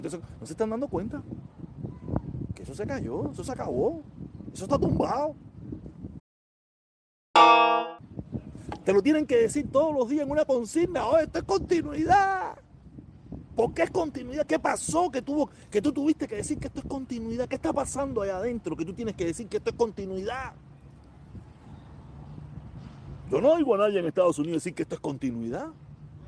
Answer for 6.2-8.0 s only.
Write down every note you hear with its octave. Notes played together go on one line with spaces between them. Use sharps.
E3 A#3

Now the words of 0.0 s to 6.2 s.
y todo eso, no se están dando cuenta? Que eso se cayó, eso se acabó, eso está tumbado.